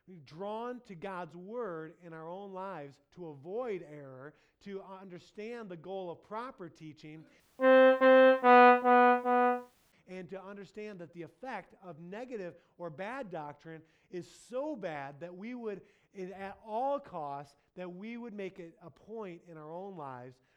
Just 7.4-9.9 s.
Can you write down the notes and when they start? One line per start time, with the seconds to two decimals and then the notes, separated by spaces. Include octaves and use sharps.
7.61 C4
8.02 C4
8.43 B3
8.84 B3
9.25 B3